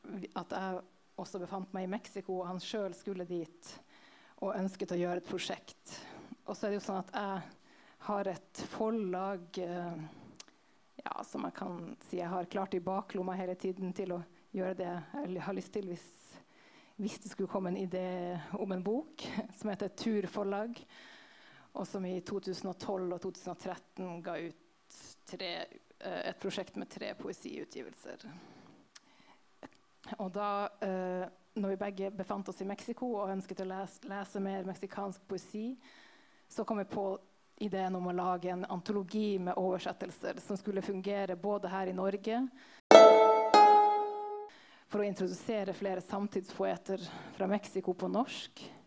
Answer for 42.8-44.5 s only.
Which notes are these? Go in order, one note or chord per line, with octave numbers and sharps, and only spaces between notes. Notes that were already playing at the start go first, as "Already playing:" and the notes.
A4 E5
G#4